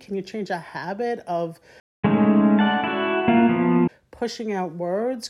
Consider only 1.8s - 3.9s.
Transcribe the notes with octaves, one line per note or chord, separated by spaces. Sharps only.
G#3 A3 C#4 D#4
D5 F#5 A5
E4 F#4
A#3 F4
F3 B3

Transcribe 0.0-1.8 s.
Can you change a habit of